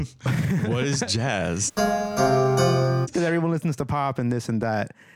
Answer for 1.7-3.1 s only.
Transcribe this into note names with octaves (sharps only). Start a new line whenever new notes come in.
G#3 F5
C3 F5
F3 F#5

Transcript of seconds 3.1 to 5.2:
because everyone listens to pop and this and that.